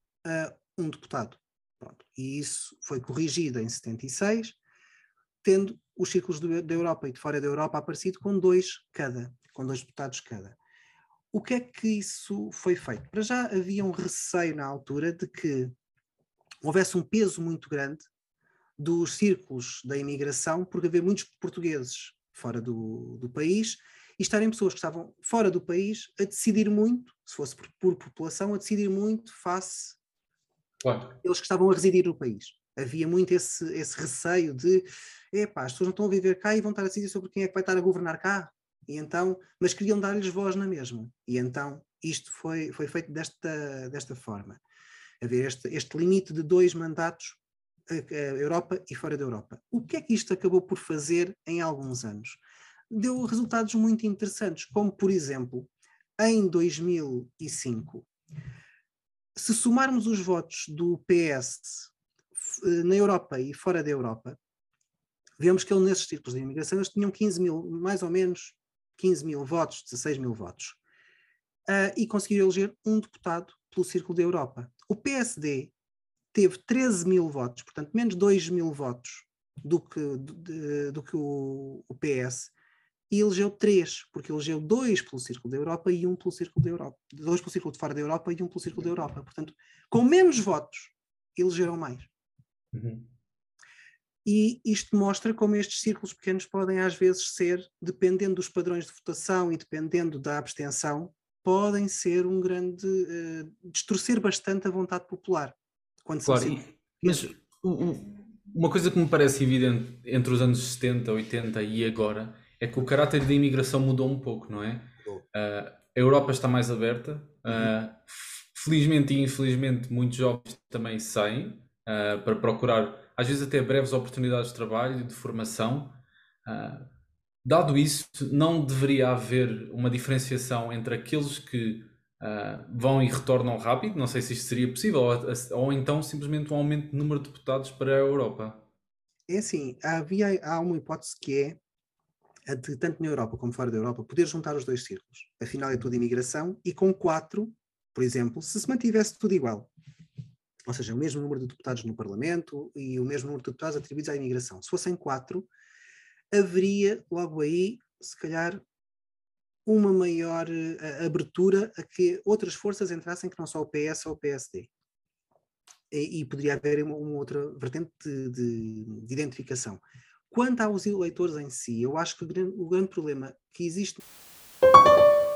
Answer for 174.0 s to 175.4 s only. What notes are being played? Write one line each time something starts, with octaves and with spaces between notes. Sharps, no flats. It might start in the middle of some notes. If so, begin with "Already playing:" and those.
C5
C#6
D5
D5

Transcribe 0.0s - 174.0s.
uh, um deputado. Pronto. E isso foi corrigido em 76, tendo os círculos da Europa e de fora da Europa aparecido com dois cada, com dois deputados cada. O que é que isso foi feito? Para já havia um receio na altura de que houvesse um peso muito grande dos círculos da imigração, porque haver muitos portugueses fora do, do país e estarem pessoas que estavam fora do país a decidir muito, se fosse por, por população, a decidir muito face claro. eles que estavam a residir no país. Havia muito esse, esse receio de, epá, as pessoas não estão a viver cá e vão estar a decidir sobre quem é que vai estar a governar cá. E então, mas queriam dar-lhes voz na mesma. E então isto foi, foi feito desta, desta forma. Haver este, este limite de dois mandatos, a, a Europa e fora da Europa. O que é que isto acabou por fazer em alguns anos? Deu resultados muito interessantes, como por exemplo, em 2005, se somarmos os votos do PS eh, na Europa e fora da Europa, vemos que ele nesses círculos de imigração eles tinham 15 mil, mais ou menos 15 mil votos, 16 mil votos, uh, e conseguiu eleger um deputado pelo Círculo da Europa. O PSD teve 13 mil votos, portanto, menos 2 mil votos do que, de, do que o, o, PS, e elegeu três, porque elegeu dois pelo Círculo da Europa e um pelo Círculo da Europa, dois pelo Círculo de fora da Europa e um pelo Círculo da Europa. Portanto, com menos votos, elegeram mais. Uhum. E isto mostra como estes círculos pequenos podem às vezes ser, dependendo dos padrões de votação e dependendo da abstenção, podem ser um grande. Uh, distorcer bastante a vontade popular. Quando claro, e, mas uma coisa que me parece evidente entre os anos 70, 80 e agora é que o caráter da imigração mudou um pouco, não é? Uh, a Europa está mais aberta. Uh, felizmente e infelizmente, muitos jovens também saem uh, para procurar às vezes até breves oportunidades de trabalho e de formação. Uh, dado isso, não deveria haver uma diferenciação entre aqueles que uh, vão e retornam rápido, não sei se isto seria possível, ou, ou, então simplesmente um aumento de número de deputados para a Europa. É assim, havia, há uma hipótese que é a de, tanto na Europa como fora da Europa, poder juntar os dois círculos. Afinal é tudo imigração, e com quatro, por exemplo, se se mantivesse tudo igual, ou seja, o mesmo número de deputados no Parlamento e o mesmo número de deputados atribuídos à imigração. Se fossem quatro, haveria logo aí, se calhar, uma maior uh, abertura a que outras forças entrassem que não só o PS ou o PSD. E, e poderia haver uma, uma outra vertente de, de, de, identificação. Quanto aos eleitores em si, eu acho que o grande, o grande problema que existe